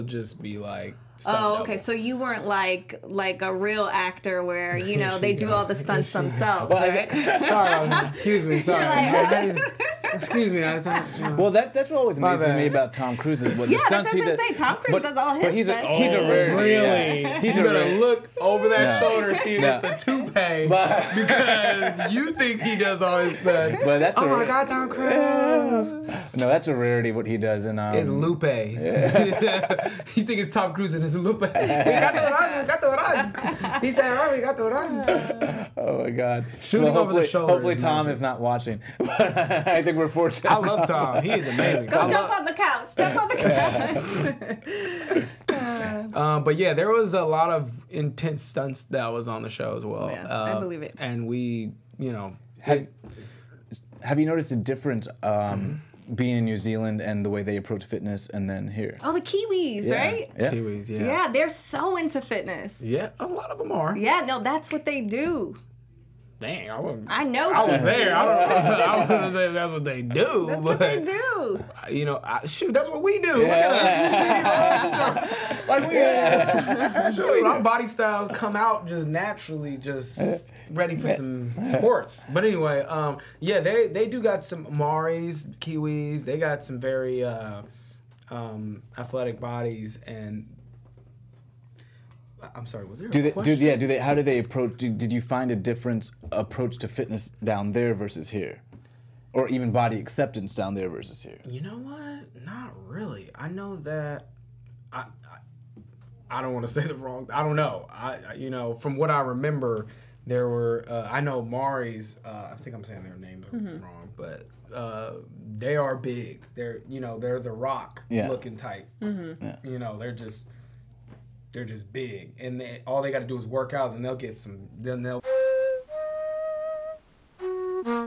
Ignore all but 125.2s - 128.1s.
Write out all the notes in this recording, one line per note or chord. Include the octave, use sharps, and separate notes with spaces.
C5
D#5
F#4
A#3